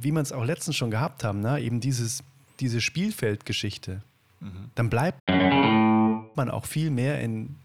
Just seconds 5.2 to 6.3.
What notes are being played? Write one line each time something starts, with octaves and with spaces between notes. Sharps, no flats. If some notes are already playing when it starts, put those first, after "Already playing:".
F#2
F#2
C#3
A2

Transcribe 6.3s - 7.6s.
man auch viel mehr in,